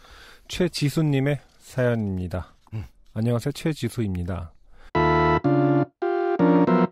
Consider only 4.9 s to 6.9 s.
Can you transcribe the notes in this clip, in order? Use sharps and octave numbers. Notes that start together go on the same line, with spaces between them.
D#2 F4 A4 E5 B5
C#3 D4 F4
F4 G4
F3 C#4 D4 A#4
F3 F#3 B3 A#4 C5 E5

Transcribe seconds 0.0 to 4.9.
최지수님의 사연입니다. 음. 안녕하세요. 최지수입니다.